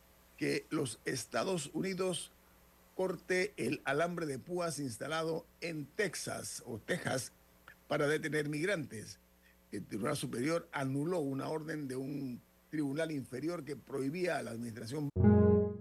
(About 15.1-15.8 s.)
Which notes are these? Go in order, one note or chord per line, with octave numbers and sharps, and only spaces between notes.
F#2 A#2 G#3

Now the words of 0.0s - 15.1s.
que los Estados Unidos corte el alambre de púas instalado en Texas o Texas para detener migrantes. El Tribunal Superior anuló una orden de un tribunal inferior que prohibía a la administración